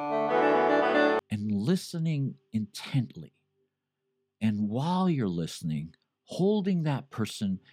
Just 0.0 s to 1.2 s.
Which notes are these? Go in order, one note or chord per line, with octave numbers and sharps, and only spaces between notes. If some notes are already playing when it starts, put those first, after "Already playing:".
Already playing: D3
A3
F#2 E3 A3 B3
D4
B3
D4
A2 F#3 A3 B3
D4